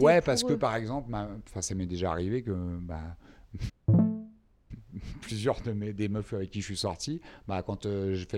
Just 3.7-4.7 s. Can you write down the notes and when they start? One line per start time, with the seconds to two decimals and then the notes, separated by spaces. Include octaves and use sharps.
3.88 A2
3.94 F3
3.99 A3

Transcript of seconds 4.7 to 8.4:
plusieurs de mes des meufs avec qui je suis sorti, bah, quand euh, je fais